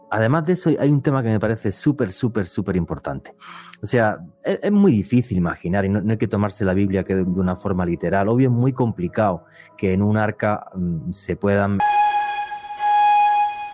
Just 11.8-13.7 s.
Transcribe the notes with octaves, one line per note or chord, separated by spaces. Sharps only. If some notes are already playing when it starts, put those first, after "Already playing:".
Already playing: G#5
G#5